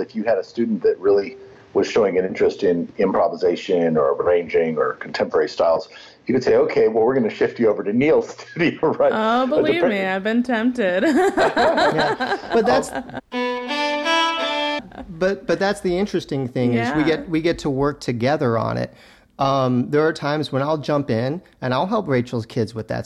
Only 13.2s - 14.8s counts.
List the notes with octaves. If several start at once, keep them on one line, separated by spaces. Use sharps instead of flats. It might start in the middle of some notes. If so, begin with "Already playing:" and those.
B3
D4
E4
D4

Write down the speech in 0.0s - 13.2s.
if you had a student that really was showing an interest in improvisation or arranging or contemporary styles, you could say, okay, well, we're going to shift you over to Neil's studio, right? Oh, believe me, I've been tempted. yeah. But that's